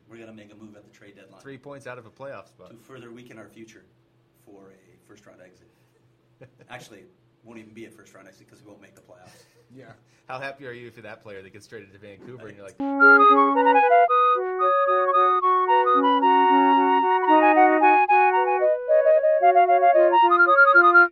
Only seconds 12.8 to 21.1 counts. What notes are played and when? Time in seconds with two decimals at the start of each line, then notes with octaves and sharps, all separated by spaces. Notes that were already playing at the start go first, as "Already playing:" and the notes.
Already playing: C#4
13.01 G#4 F6
13.19 D#6
13.28 C#4
13.36 C#6
13.54 B4 A#5
13.65 A#5
13.72 G#5
13.81 B4
13.90 F5
14.08 B4 D#6
14.34 F#4
14.61 C#5 D#6
14.88 F#4 D#6
15.07 C#6
15.14 F#4 D#6
15.41 F#4 C#6
15.68 B4 A#5
15.85 D#6
15.94 C#4
16.03 B5
16.20 F#4 A#5
16.48 C#4
16.74 F#4
17.01 F#4
17.21 B5
17.27 D#4 A#5
17.41 G#5
17.54 F#4 F#5
17.81 F#4 G#5
18.07 F#4 G#5
18.34 B4 A#5
18.47 G#5
18.61 B4 D#5
18.87 C#5 D#5
19.05 D#5
19.14 C#5
19.23 D#5
19.41 F#4 F5
19.54 F5
19.67 C#5 F5
19.81 F5
19.94 F4 D#5
20.12 A#5
20.21 F4
20.30 D#6
20.38 F6
20.47 C#5 D#6
20.56 F6
20.65 D#6
20.74 F4 F6
20.84 D#6
20.93 F6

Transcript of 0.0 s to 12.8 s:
We're going to make a move at the trade deadline Three points out of a playoff spot. to further weaken our future for a first round exit. Actually, won't even be a first round exit because we won't make the playoffs. yeah. How happy are you for that player that gets traded to Vancouver and you're like,